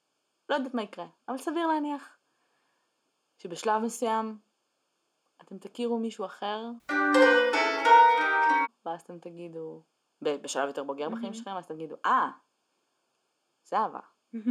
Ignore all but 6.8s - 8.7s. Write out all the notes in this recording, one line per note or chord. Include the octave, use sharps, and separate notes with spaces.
D4 G4
C5
A#3 B4
C#4 E4 G#4 A4
B3 A#4
D#4 G4
C#4